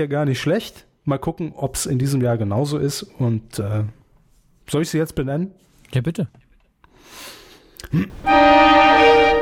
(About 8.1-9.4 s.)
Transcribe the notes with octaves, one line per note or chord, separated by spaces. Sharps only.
D4 D#4 G5
A#4